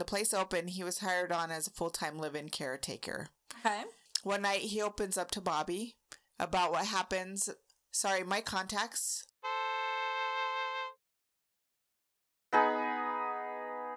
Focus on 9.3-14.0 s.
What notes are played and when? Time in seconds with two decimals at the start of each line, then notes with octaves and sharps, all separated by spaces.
9.45 A4 C5
12.53 B3 D#4 G#4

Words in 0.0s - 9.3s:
place opened, he was hired on as a full time live in caretaker. Okay. One night he opens up to Bobby about what happens. Sorry, my contacts.